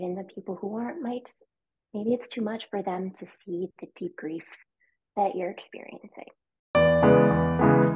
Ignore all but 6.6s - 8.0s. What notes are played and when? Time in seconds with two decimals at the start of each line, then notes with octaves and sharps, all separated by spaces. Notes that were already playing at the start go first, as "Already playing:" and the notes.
6.75 E2 D5
7.02 C#3 E3 G#3 B3
7.31 E2
7.59 C#3 E3 G#3 B3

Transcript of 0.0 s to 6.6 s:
And the people who aren't might maybe it's too much for them to see the deep grief that you're experiencing,